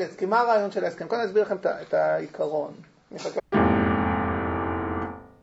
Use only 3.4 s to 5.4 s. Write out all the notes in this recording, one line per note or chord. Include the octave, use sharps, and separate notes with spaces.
F1 E2 G#2 A#3 G4